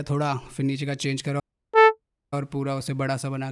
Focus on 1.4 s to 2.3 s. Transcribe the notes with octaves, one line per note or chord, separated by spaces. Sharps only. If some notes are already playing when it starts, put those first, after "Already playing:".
A4